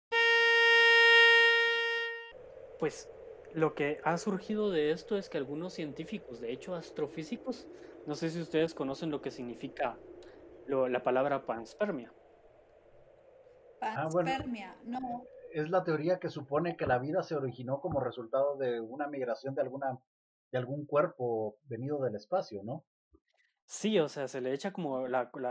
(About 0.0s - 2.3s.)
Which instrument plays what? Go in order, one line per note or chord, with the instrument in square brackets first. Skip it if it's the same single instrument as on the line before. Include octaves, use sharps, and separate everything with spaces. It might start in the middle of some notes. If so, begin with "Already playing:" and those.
[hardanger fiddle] A#4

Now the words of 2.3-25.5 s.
pues lo que ha surgido de esto es que algunos científicos, de hecho astrofísicos, no sé si ustedes conocen lo que significa la palabra panspermia. Ah, panspermia, no. Es la teoría que supone que la vida se originó como resultado de una migración de alguna de algún cuerpo venido del espacio, ¿no? Sí, o sea, se le echa como la,